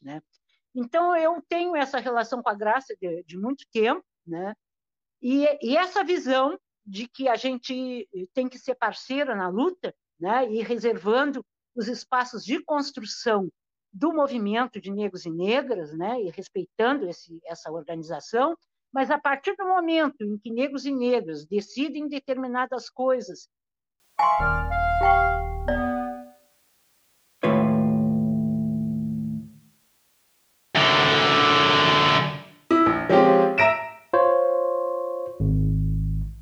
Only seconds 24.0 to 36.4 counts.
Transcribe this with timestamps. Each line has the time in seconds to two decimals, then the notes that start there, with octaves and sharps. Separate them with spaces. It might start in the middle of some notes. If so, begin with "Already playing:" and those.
24.19 E5 F5 G#5 C6 C#6
24.40 D#1 D#3 D5 F6
24.71 F5
25.01 G4 G5 C#6
25.68 B3 D5
27.43 D#2 A2 F4 B4 C#5
30.76 F#2 D3
32.71 E4
32.86 A#1
33.09 F3 G#3 C4 C#4 F4 G4
33.58 E5 A#5 A#6 D7 E7
34.13 F4 C5 C#5
35.40 G#1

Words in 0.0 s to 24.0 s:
Né? Então, eu tenho essa relação com a graça de, de muito tempo, né? e, e essa visão de que a gente tem que ser parceira na luta, né, e reservando os espaços de construção do movimento de negros e negras, né, e respeitando esse, essa organização, mas a partir do momento em que negros e negras decidem determinadas coisas,